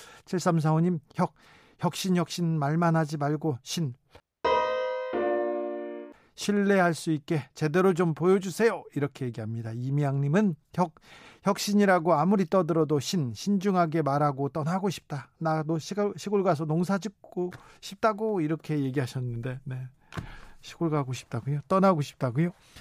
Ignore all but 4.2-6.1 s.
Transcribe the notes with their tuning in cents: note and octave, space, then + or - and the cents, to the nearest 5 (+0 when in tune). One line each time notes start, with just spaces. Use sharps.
C5 -35 D#5 +0 B5 -40
A#3 +0 D4 +0 F4 +30